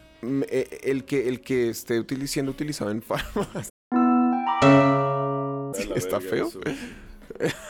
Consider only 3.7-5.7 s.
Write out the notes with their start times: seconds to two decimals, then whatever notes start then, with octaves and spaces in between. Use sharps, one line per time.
3.92 B3 E4 E6
4.33 G5
4.47 A#5 B5 D6
4.62 C#3 E5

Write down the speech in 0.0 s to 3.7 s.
eh, el, que, el que esté siendo utilizado en farma,